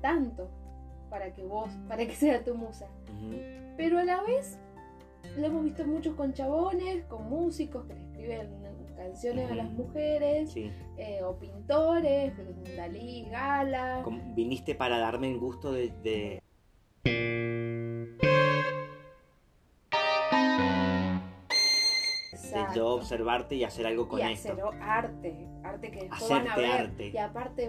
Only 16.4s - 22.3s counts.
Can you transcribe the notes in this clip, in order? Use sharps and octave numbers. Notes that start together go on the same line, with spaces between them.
A#2
D3 C5 C#5
C#3 G4 D5 D#5 A#5
C4 D#4 A5 B5 A#6
F#2 B4
C7